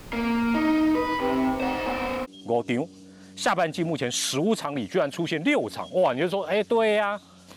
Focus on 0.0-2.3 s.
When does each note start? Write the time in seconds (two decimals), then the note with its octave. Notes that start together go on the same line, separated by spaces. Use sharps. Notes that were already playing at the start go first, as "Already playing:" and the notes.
0.13 A#3
0.55 D#4
0.95 B4
1.20 C3
1.60 C5 F#5
1.86 B3 C5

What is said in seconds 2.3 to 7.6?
我丢。下半季目前十五场里居然出现六场，哇！你就说，哎，对呀。